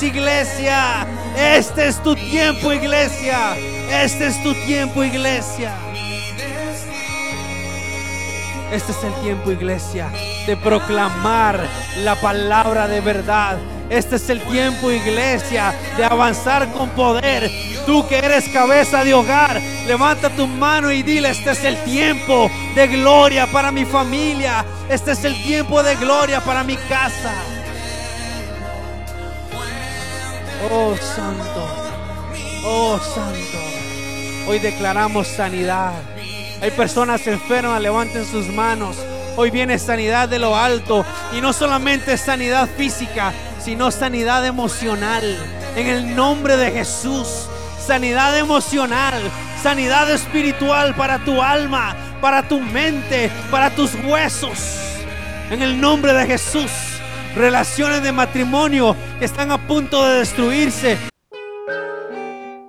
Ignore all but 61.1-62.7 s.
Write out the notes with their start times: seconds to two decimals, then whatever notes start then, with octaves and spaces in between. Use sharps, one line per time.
61.33 G#4 B4
61.67 E2 D#4 A4 C#5 F#6 G6
62.06 B3 G4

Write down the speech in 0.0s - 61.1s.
iglesia. Este es tu tiempo, iglesia. Este es tu tiempo, iglesia. Este es el tiempo, iglesia, de proclamar la palabra de verdad. Este es el tiempo, iglesia, de avanzar con poder. Tú que eres cabeza de hogar, levanta tu mano y dile, este es el tiempo de gloria para mi familia. Este es el tiempo de gloria para mi casa. Oh Santo, oh Santo. Hoy declaramos sanidad. Hay personas enfermas, levanten sus manos. Hoy viene sanidad de lo alto y no solamente sanidad física, sino sanidad emocional. En el nombre de Jesús, sanidad emocional, sanidad espiritual para tu alma, para tu mente, para tus huesos. En el nombre de Jesús. Relaciones de matrimonio que están a punto de destruirse,